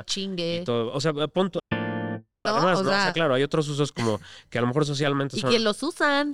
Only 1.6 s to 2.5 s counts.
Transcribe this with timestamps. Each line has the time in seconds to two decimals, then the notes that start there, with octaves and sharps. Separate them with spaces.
1.72 A2 F3 A#3 D4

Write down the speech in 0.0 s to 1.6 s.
chingue. Y todo. O sea, punto.